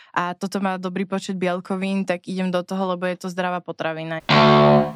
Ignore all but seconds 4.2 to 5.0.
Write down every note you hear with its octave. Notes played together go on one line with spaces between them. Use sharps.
D2